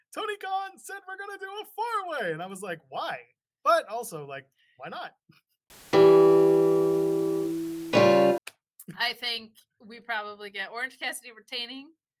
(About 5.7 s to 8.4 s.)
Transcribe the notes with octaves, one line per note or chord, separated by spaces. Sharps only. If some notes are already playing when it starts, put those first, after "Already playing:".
E3 G3
C#3 G3 F4 B4 C#5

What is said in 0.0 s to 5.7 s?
Tony Khan said we're gonna do a four way, and I was like, why? But also, like, why not?